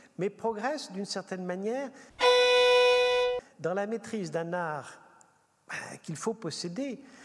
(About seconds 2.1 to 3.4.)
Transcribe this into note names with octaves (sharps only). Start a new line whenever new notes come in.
B4 F#5